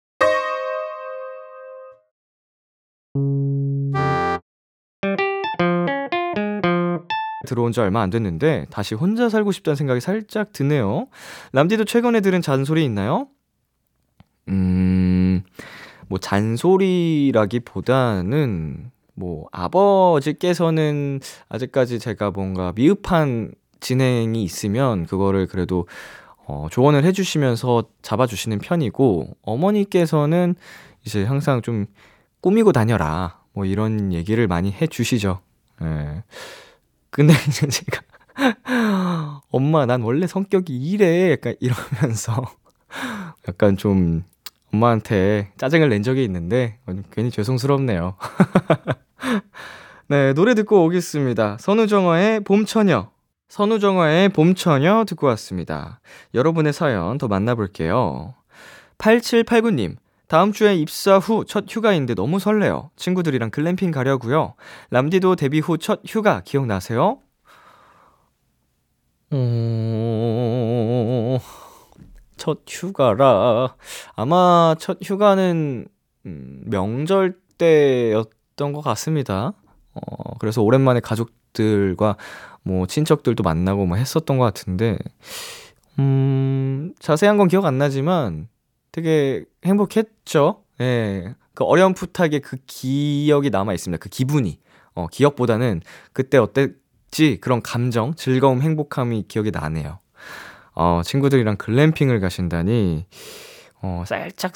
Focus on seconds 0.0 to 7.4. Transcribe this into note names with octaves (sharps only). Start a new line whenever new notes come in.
C5 D#5 C#6 A#6
C#3
F2 G4
G3
G4
A5
F3
C#4
F4
G#3
F3
A5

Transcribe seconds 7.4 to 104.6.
들어온 지 얼마 안 됐는데, 다시 혼자 살고 싶다는 생각이 살짝 드네요. 람디도 최근에 들은 잔소리 있나요? 음, 뭐, 잔소리라기보다는, 뭐, 아버지께서는 아직까지 제가 뭔가 미흡한 진행이 있으면, 그거를 그래도, 어, 조언을 해주시면서 잡아주시는 편이고, 어머니께서는 이제 항상 좀 꾸미고 다녀라. 뭐, 이런 얘기를 많이 해주시죠. 예. 근데 이제 제가, 엄마, 난 원래 성격이 이래. 약간 이러면서, 약간 좀, 엄마한테 짜증을 낸 적이 있는데 괜히 죄송스럽네요. 네, 노래 듣고 오겠습니다. 선우정아의 봄처녀. 선우정아의 봄처녀 듣고 왔습니다. 여러분의 사연 더 만나볼게요. 8789님, 다음 주에 입사 후첫 휴가인데 너무 설레요. 친구들이랑 글램핑 가려고요. 람디도 데뷔 후첫 휴가 기억나세요? 어... 첫 휴가라. 아마 첫 휴가는, 음, 명절 때였던 것 같습니다. 어, 그래서 오랜만에 가족들과 뭐 친척들도 만나고 뭐 했었던 것 같은데, 음, 자세한 건 기억 안 나지만 되게 행복했죠. 예. 그 어렴풋하게 그 기억이 남아 있습니다. 그 기분이. 어, 기억보다는 그때 어땠지? 그런 감정, 즐거움, 행복함이 기억이 나네요. 어, 친구들이랑 글램핑을 가신다니, 어, 살짝